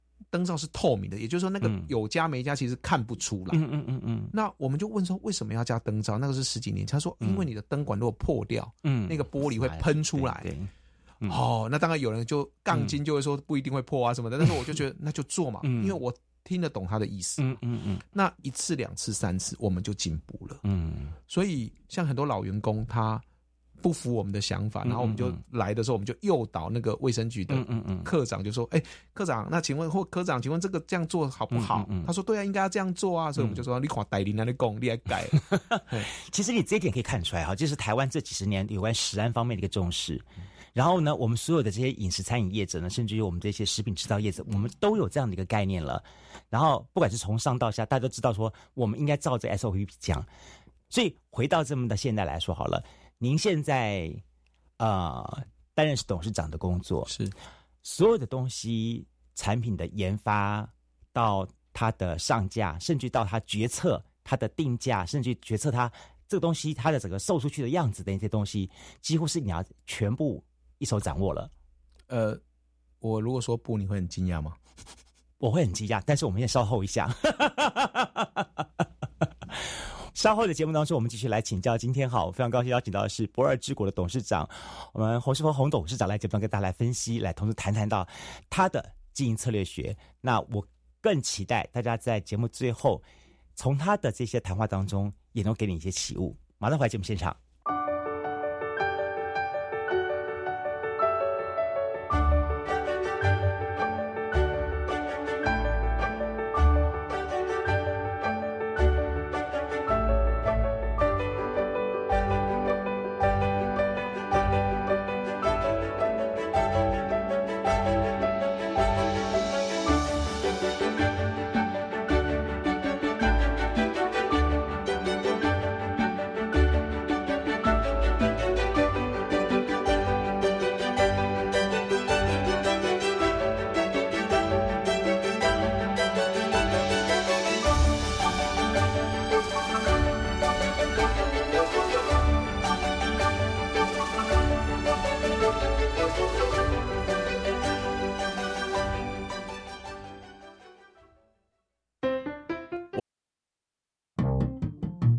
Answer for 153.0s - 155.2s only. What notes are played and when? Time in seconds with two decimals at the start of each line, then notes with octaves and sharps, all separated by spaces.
154.19 C2
154.40 C4
154.62 D3
154.83 F3
155.02 A#2